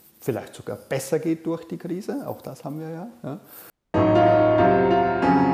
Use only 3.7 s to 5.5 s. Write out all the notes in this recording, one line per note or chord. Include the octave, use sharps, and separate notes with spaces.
A1 A2 F#3 D#4
F4
D#4
C2 C3 F#3 F4
F4
F2 C#3 F#3 C#4